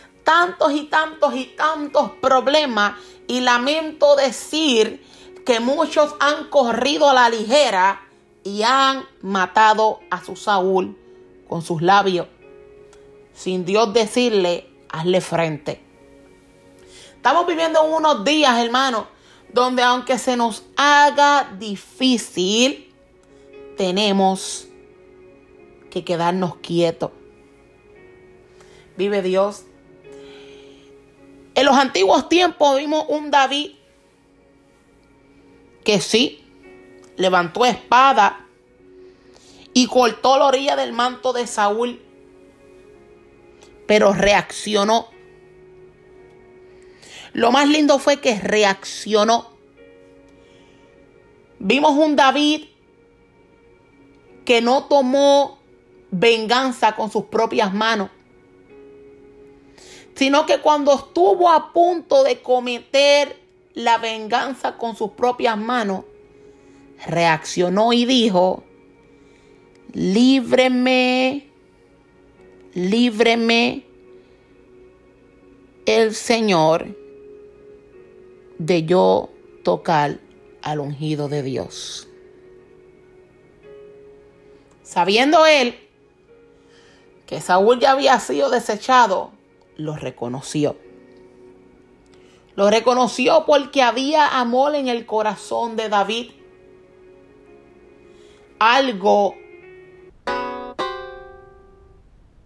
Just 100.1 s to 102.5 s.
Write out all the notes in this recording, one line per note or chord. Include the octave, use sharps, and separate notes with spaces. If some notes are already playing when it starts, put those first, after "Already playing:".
B3 C#4 F#4 G#4 B4
F#4 G4 C5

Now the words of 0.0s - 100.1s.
tantos y tantos y tantos problemas y lamento decir que muchos han corrido a la ligera y han matado a su Saúl con sus labios, sin Dios decirle, hazle frente. Estamos viviendo unos días, hermanos, donde aunque se nos haga difícil, tenemos que quedarnos quietos. Vive Dios en los antiguos tiempos vimos un David que sí, levantó espada y cortó la orilla del manto de Saúl, pero reaccionó. Lo más lindo fue que reaccionó. Vimos un David que no tomó venganza con sus propias manos sino que cuando estuvo a punto de cometer la venganza con sus propias manos, reaccionó y dijo, líbreme, líbreme el Señor de yo tocar al ungido de Dios. Sabiendo él que Saúl ya había sido desechado, lo reconoció. Lo reconoció porque había amor en el corazón de David. algo